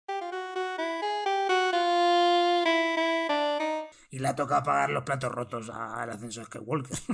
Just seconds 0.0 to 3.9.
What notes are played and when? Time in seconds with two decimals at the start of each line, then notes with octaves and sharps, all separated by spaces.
0.09 G4
0.21 F4
0.32 F#4
0.56 F#4
0.78 E4
1.02 G#4
1.26 G4
1.49 F#4
1.73 F4
2.66 E4
2.97 E4
3.29 D4
3.60 D#4